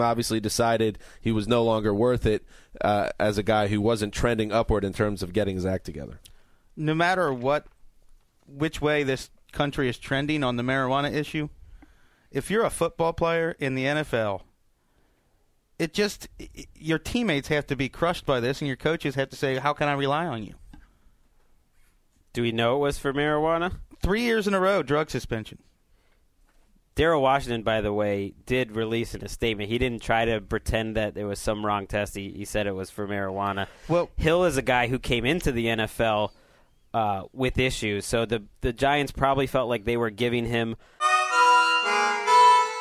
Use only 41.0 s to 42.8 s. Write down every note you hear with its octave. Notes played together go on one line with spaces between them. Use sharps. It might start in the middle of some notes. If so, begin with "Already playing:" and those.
F#4 D#5
E4 B4 F6
G#3 A#3
A4 B4 B5